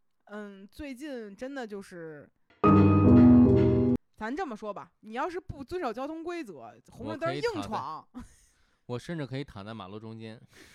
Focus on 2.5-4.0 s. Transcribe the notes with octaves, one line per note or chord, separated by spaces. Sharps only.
G2 D#3 G#3 D#6
E2 B2 G#3
E2 B2 G3